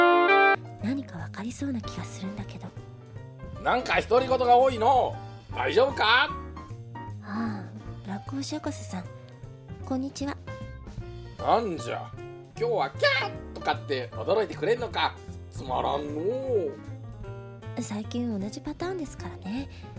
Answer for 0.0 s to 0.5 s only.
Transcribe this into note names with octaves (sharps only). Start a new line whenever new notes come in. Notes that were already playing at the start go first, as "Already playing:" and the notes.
Already playing: D4 F4
D3
D3 E4 G4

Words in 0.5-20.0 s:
何か分かりそうな気がするんだけど。なんか独り言が多いの。大丈夫か？ああブラック星博士さん。こんにちは。なんじゃ？今日はキャーとかって驚いてくれんのか？つまらんの。最近同じパターンですからね。